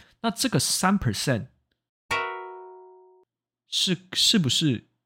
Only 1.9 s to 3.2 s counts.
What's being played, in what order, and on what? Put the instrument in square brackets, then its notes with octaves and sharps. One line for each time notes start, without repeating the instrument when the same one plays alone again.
[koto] F#4 A#4 B4 E5 F#5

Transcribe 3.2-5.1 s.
是是不是